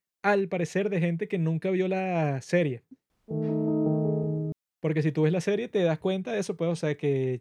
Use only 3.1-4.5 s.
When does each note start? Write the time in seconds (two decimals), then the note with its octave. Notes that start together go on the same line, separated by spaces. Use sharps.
3.30 D#3 A3
3.48 D#4
3.68 D#4
3.86 D#3
4.05 G#4
4.23 D#3